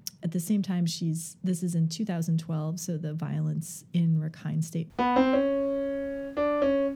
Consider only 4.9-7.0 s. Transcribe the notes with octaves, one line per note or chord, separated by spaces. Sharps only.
B3
C4
C#4
D4
C#4